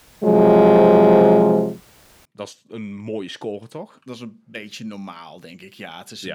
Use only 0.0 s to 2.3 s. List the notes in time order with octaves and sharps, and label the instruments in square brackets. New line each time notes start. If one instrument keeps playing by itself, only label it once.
[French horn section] C3 F3 F#3 G#3